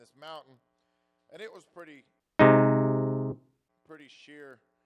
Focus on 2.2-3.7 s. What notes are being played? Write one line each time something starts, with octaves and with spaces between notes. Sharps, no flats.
C3 G#3 D#4